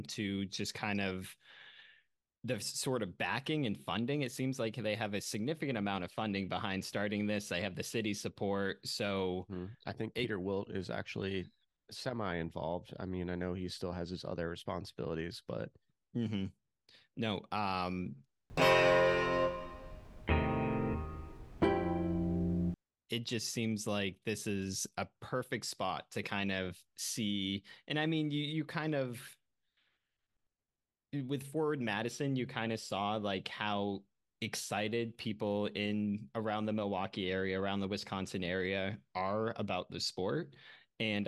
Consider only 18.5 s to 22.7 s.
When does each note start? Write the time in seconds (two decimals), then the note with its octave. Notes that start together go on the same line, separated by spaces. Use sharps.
18.57 F2 C3 D#5
20.29 D#2 A2 C3 D#3
21.62 F2 E4 G4 G5